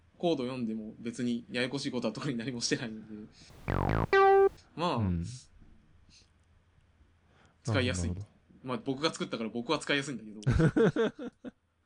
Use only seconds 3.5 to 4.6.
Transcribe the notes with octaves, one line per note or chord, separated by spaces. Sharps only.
F#1
A1
G4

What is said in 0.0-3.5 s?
コード読んでも別にややこしいことは特に何もしてないので、